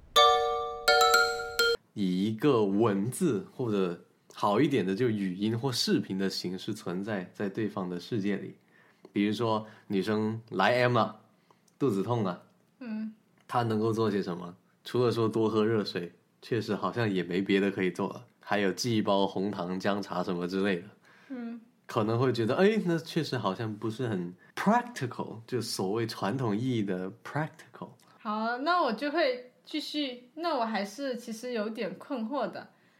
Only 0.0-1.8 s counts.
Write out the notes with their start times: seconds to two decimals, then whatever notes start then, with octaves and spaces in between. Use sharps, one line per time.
0.16 A#4 D5 F#5 D6
0.88 A#4 D5 F#5 F6
1.01 E6
1.14 F6
1.59 A#4 F6